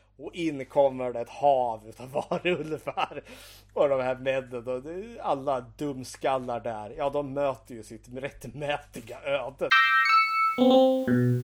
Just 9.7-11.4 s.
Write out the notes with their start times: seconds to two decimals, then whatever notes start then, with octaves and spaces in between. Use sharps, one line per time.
9.71 D6 E6 G6 A#6 C7
10.05 E6 C#7
10.58 B3 C4
10.70 C4
11.08 B2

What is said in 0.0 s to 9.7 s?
och in kommer det ett hav utav varulvar. Och de här männen, och alla dumskallar där, ja de möter ju sitt rättmätiga öde